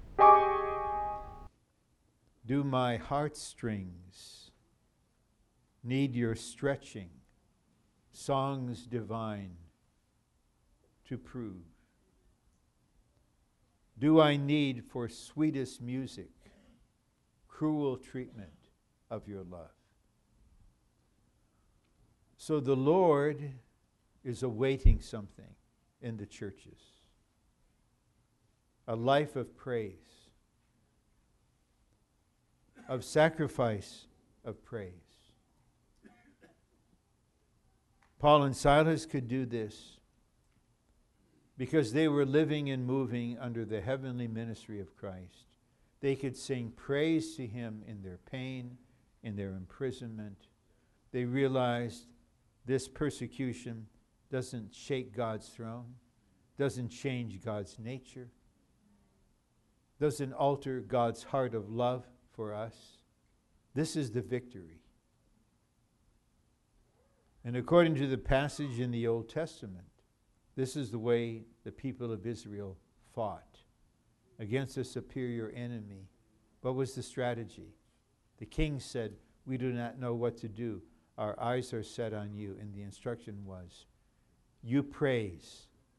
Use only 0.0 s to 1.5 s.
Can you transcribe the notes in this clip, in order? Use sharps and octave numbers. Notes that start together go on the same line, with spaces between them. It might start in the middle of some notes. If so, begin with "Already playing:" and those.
G4 G#4 D#5 G#5 C#6 D6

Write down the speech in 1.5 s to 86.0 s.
Do my heartstrings need your stretching, songs divine to prove? Do I need for sweetest music cruel treatment of your love? So the Lord is awaiting something in the churches a life of praise, of sacrifice of praise. Paul and Silas could do this because they were living and moving under the heavenly ministry of Christ. They could sing praise to Him in their pain, in their imprisonment. They realized this persecution doesn't shake God's throne, doesn't change God's nature, doesn't alter God's heart of love for us. This is the victory. And according to the passage in the Old Testament, this is the way the people of Israel fought against a superior enemy. What was the strategy? The king said, We do not know what to do. Our eyes are set on you. And the instruction was, You praise,